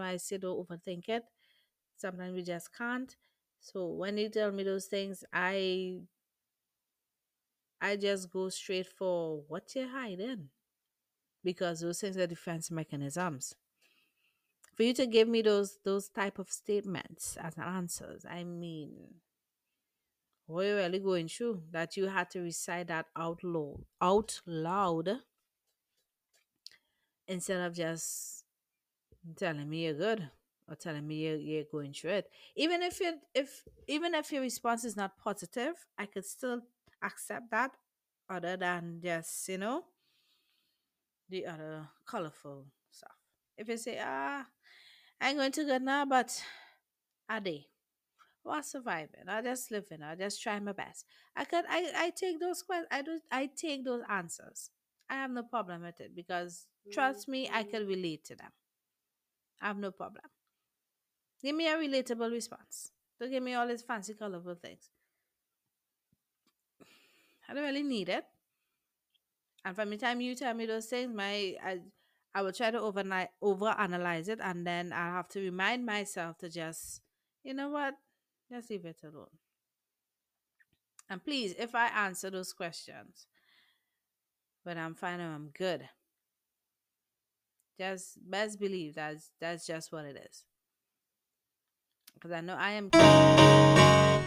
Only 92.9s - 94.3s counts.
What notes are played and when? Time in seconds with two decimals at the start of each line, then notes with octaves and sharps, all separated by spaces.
92.93 E4
92.99 F#2 C#3 G#3 D#4
93.37 F#2 C#3 G#3 D#4
93.76 F#2 C#3 G#3 F#4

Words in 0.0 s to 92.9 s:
I say don't overthink it, sometimes we just can't. So when you tell me those things, I I just go straight for what you're hiding. Because those things are defense mechanisms. For you to give me those those type of statements as answers, I mean what you're really going through that you had to recite that out loud out loud instead of just telling me you're good or telling me you're, you're going through it even if it if even if your response is not positive i could still accept that other than just you know the other colorful stuff if you say ah i'm going to good now but are they well surviving i just living i just try my best i could i i take those questions i do i take those answers i have no problem with it because trust me i can relate to them I have no problem. Give me a relatable response. Don't give me all these fancy, colorful things. I don't really need it. And from the time you tell me those things, my I, I will try to overnight over analyze it, and then I have to remind myself to just, you know what, just leave it alone. And please, if I answer those questions, but I'm fine and I'm good, just best believe that's that's just what it is. Because I know I am